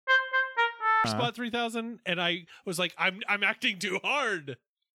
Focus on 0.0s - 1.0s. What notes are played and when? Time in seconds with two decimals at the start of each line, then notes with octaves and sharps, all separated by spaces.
0.08 C5
0.33 C5
0.58 A#4
0.82 A4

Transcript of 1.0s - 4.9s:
Horsebot 3000, and I was like, I'm I'm acting too hard.